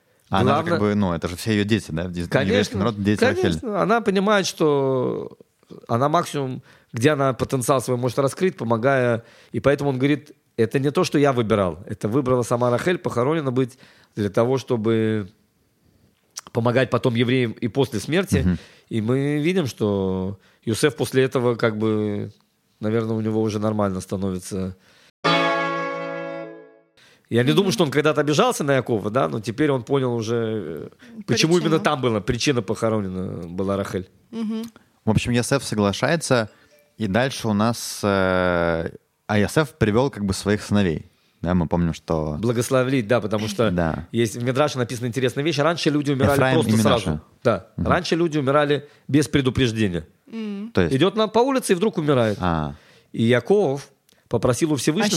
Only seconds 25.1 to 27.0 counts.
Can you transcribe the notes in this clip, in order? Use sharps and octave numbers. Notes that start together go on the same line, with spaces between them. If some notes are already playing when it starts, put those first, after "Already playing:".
E3 C#4 A4